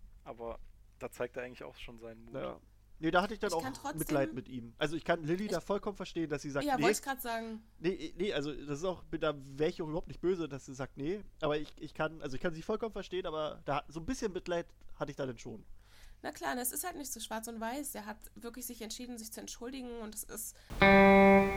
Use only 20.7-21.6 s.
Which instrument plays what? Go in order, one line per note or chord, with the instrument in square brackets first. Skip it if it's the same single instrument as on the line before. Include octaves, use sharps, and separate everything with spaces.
[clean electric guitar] G3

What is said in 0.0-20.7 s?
Aber da zeigt er eigentlich auch schon seinen Mut. ja. Nee, da hatte ich dann Ich auch trotzdem- Mitleid mit ihm. Also ich kann Lilly Ich- da vollkommen verstehen, dass sie sagt, ja, nee, wollte ich gerade sagen. nee, nee, also das ist auch, da wäre ich auch überhaupt nicht böse, dass sie sagt, nee, aber ich, ich kann, also ich kann sie vollkommen verstehen, aber da so ein bisschen Mitleid hatte ich da dann schon. Na klar, es ist halt nicht so schwarz und weiß. Er hat wirklich sich entschieden, sich zu entschuldigen und es ist